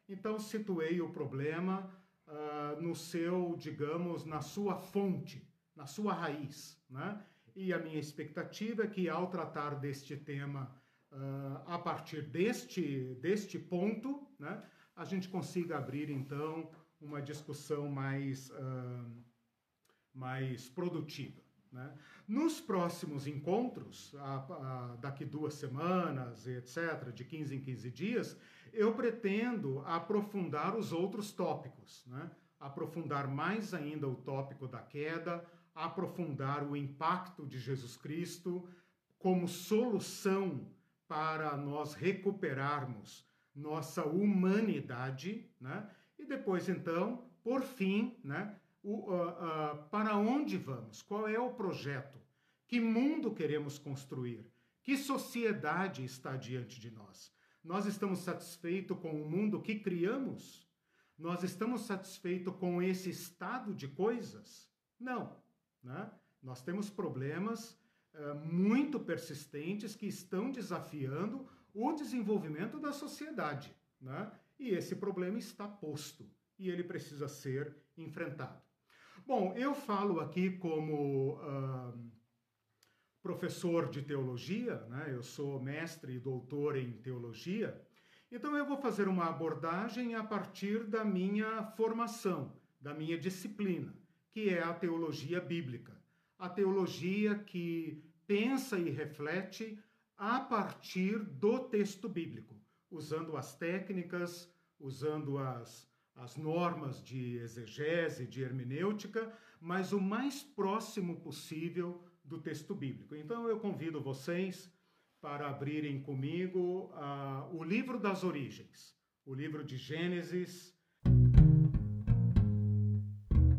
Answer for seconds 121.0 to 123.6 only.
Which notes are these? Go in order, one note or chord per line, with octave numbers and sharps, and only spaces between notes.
B1
C3 D#3
G#2
F2 A#2
G#2
D#2 B2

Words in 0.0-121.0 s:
Então situei o problema uh, no seu, digamos, na sua fonte na sua raiz. Né? E a minha expectativa é que, ao tratar deste tema uh, a partir deste, deste ponto, né, a gente consiga abrir, então, uma discussão mais, uh, mais produtiva. Né? Nos próximos encontros, a, a, daqui duas semanas, etc., de 15 em 15 dias, eu pretendo aprofundar os outros tópicos, né? aprofundar mais ainda o tópico da queda, aprofundar o impacto de Jesus Cristo como solução para nós recuperarmos nossa humanidade, né? E depois, então, por fim, né? O, para onde vamos? Qual é o projeto? Que mundo queremos construir? Que sociedade está diante de nós? Nós estamos satisfeitos com o mundo que criamos? Nós estamos satisfeitos com esse estado de coisas? Não. Né? Nós temos problemas uh, muito persistentes que estão desafiando o desenvolvimento da sociedade. Né? E esse problema está posto e ele precisa ser enfrentado. Bom, eu falo aqui como uh, professor de teologia, né? eu sou mestre e doutor em teologia, então eu vou fazer uma abordagem a partir da minha formação, da minha disciplina que é a teologia bíblica. A teologia que pensa e reflete a partir do texto bíblico, usando as técnicas, usando as, as normas de exegese, de hermenêutica, mas o mais próximo possível do texto bíblico. Então eu convido vocês para abrirem comigo uh, o livro das origens, o livro de Gênesis,